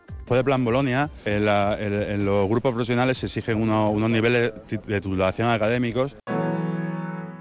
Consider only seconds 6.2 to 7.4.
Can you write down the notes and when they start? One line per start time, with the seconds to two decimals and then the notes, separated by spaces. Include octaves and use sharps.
6.27 E3 F#3 A3 B3 C#5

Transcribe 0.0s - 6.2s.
Después del Plan Bolonia, en, los grupos profesionales se exigen unos, niveles de titulación académicos